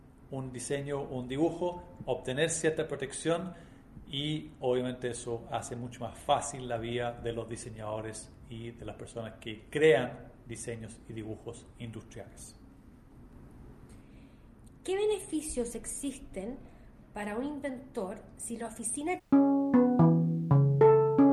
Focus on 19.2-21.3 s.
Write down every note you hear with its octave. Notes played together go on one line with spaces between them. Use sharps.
C#4
B3
E3
C#3
A4
C#4